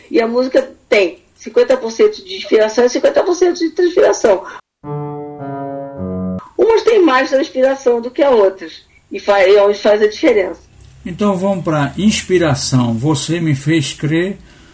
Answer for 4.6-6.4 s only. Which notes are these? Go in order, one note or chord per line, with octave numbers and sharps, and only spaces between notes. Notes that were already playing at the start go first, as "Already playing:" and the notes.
D3
C#3
F#2